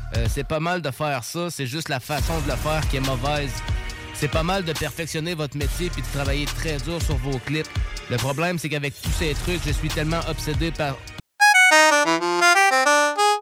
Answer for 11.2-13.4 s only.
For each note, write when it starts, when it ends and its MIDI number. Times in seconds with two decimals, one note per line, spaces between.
11.41 11.52 80
11.54 11.68 78
11.71 11.87 63
11.91 12.02 62
12.06 12.15 52
12.21 12.40 53
12.41 12.54 65
12.55 12.67 67
12.71 12.83 60
12.86 13.10 62
13.18 13.33 68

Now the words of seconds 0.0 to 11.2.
C'est pas mal de faire ça, c'est juste la façon de le faire qui est mauvaise. C'est pas mal de perfectionner votre métier puis de travailler très dur sur vos clips. Le problème, c'est qu'avec tous ces trucs, je suis tellement obsédé par,